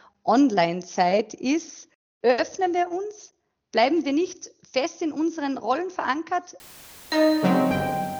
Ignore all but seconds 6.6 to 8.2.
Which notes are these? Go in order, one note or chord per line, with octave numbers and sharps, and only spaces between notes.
D#4 D5 D#5
C#3 F#3 C4
G1 G5